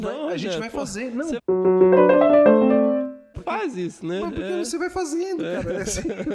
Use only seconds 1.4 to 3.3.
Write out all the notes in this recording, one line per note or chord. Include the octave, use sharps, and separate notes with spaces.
F#3
F#3
F#3
C5
D4 B4
D4 C5
E5
D4 D5
A3 C5
C4
D5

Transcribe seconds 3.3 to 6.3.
porque- faz isso, né? Mas porque É. você vai fazendo, cara. Assim,